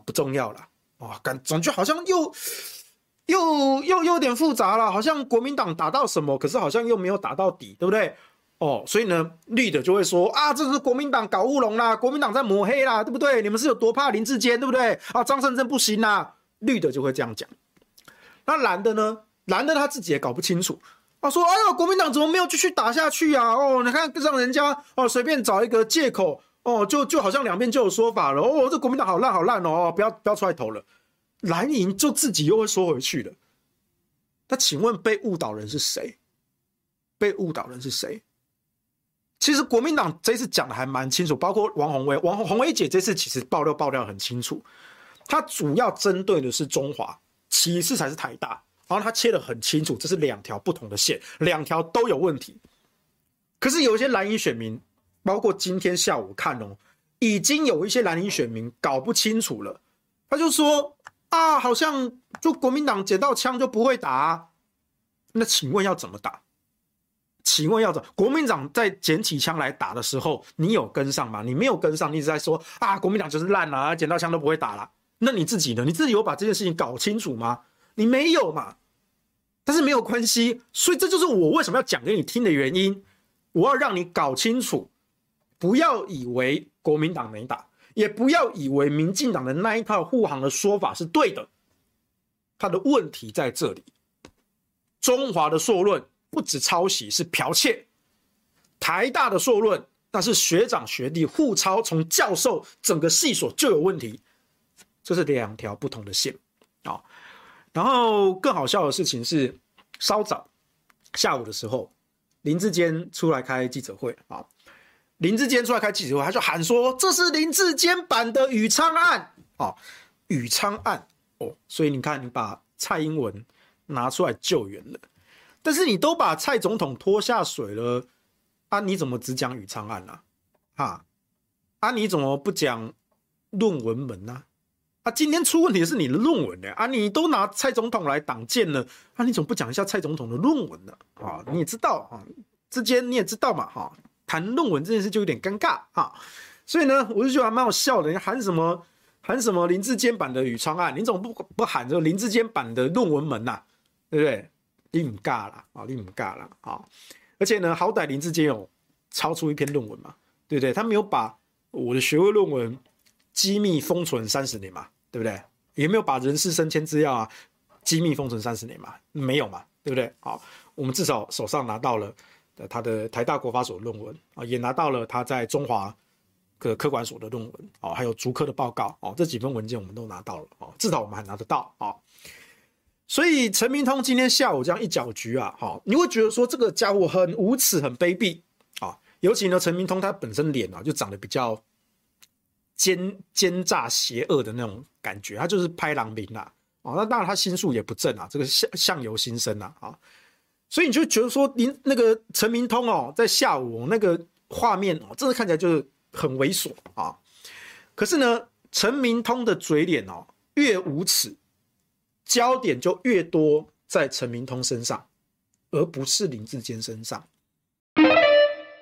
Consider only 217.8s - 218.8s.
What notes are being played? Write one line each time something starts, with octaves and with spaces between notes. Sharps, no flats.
D#4
C5
D#5
E5
D5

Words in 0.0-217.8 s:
不重要了啊，感总觉好像又又又有点复杂了，好像国民党打到什么，可是好像又没有打到底，对不对？哦，所以呢，绿的就会说啊，这是国民党搞乌龙啦，国民党在抹黑啦，对不对？你们是有多怕林志坚，对不对？啊，张胜政不行啦，绿的就会这样讲。那蓝的呢？蓝的他自己也搞不清楚。他说：“哎呦，国民党怎么没有继续打下去啊？哦，你看让人家哦随便找一个借口哦，就就好像两边就有说法了。哦，这国民党好烂好烂哦，不要不要出来投了。蓝营就自己又会缩回去了。那请问被误导人是谁？被误导人是谁？其实国民党这次讲的还蛮清楚，包括王鸿薇、王鸿薇姐这次其实爆料爆料很清楚，她主要针对的是中华，其次才是台大。”然后他切得很清楚，这是两条不同的线，两条都有问题。可是有一些蓝营选民，包括今天下午看哦，已经有一些蓝营选民搞不清楚了。他就说啊，好像就国民党捡到枪就不会打啊。那请问要怎么打？请问要怎？国民党在捡起枪来打的时候，你有跟上吗？你没有跟上，你一直在说啊，国民党就是烂啊，捡到枪都不会打了。那你自己呢？你自己有把这件事情搞清楚吗？你没有嘛？但是没有关系，所以这就是我为什么要讲给你听的原因。我要让你搞清楚，不要以为国民党没打，也不要以为民进党的那一套护航的说法是对的。他的问题在这里，中华的硕论。不止抄袭，是剽窃；台大的硕论，那是学长学弟互抄，从教授整个系所就有问题，这是两条不同的线啊。然后更好笑的事情是，稍早下午的时候，林志坚出来开记者会啊，林志坚出来开记者会，他就喊说：“这是林志坚版的宇昌案啊，宇昌案哦。”所以你看，你把蔡英文拿出来救援了。但是你都把蔡总统拖下水了，啊？你怎么只讲宇昌案啊？哈，啊？你怎么不讲论文门呢？啊？今天出问题的是你的论文呢？啊？你都拿蔡总统来挡箭了，啊？你怎么不讲一下蔡总统的论文呢？啊？你也知道啊，之间你也知道嘛，哈，谈论文这件事就有点尴尬啊。所以呢，我就觉得还蛮好笑的，你喊什么喊什么林志坚版的宇昌案，你怎么不不喊这林志坚版的论文门呐？对不对？你唔尬了啊！你唔尬了啊！而且呢，好歹林志坚有抄出一篇论文嘛，对不对？他没有把我的学位论文机密封存三十年嘛，对不对？也没有把人事升迁资料啊机密封存三十年嘛，没有嘛，对不对？好，我们至少手上拿到了他的台大国发所论文啊，也拿到了他在中华的科管所的论文啊，还有竹科的报告哦，这几份文件我们都拿到了哦，至少我们还拿得到啊。所以陈明通今天下午这样一搅局啊，哈，你会觉得说这个家伙很无耻、很卑鄙啊。尤其呢，陈明通他本身脸啊就长得比较奸奸诈、邪恶的那种感觉，他就是拍狼兵啊。哦，那当然他心术也不正啊，这个相相由心生啊，啊。所以你就觉得说，您那个陈明通哦，在下午那个画面哦，真的看起来就是很猥琐啊。可是呢，陈明通的嘴脸哦，越无耻。焦点就越多在陈明通身上，而不是林志坚身上。